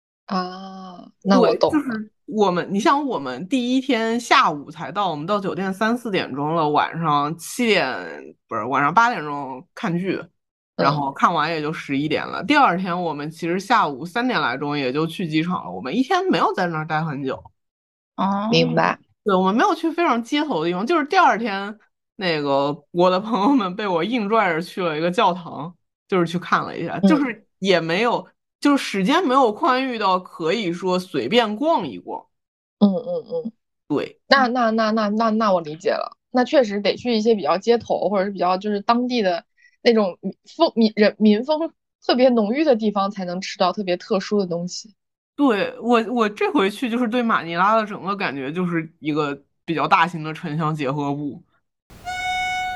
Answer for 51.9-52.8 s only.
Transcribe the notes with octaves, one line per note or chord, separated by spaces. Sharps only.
F#5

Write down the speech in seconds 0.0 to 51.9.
啊，那我懂。就是我们，你像我们第一天下午才到，我们到酒店三四点钟了，晚上七点不是晚上八点钟看剧，然后看完也就十一点了。第二天我们其实下午三点来钟也就去机场了，我们一天没有在那儿待很久。哦，明白。对，我们没有去非常街头的地方，就是第二天那个我的朋友们被我硬拽着去了一个教堂。就是去看了一下，就是也没有，就是时间没有宽裕到可以说随便逛一逛。嗯嗯嗯，对，那那那那那那我理解了，那确实得去一些比较街头或者是比较就是当地的那种风民人民风特别浓郁的地方，才能吃到特别特殊的东西。对我我这回去就是对马尼拉的整个感觉就是一个比较大型的城乡结合部。